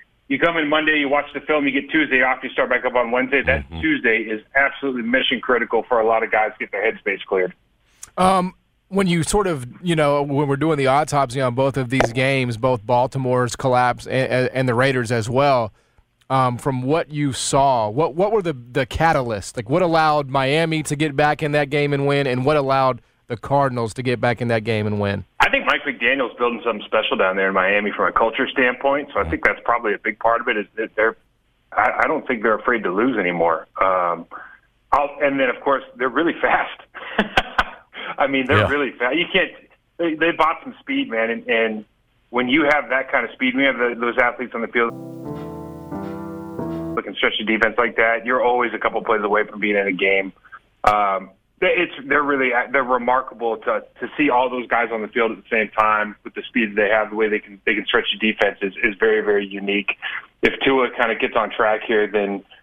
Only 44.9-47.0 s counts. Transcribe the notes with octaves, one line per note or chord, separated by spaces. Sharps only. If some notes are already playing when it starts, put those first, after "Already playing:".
Already playing: C3 E3 G3 C4
E2 D3 A3
G2 E3 G3 D4
E2 E3 A#3 E4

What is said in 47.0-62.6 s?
that can stretch the defense like that, you're always a couple plays away from being in a game. Um, it's they're really they're remarkable to to see all those guys on the field at the same time with the speed they have, the way they can they can stretch the defense is is very very unique. If Tua kind of gets on track here, then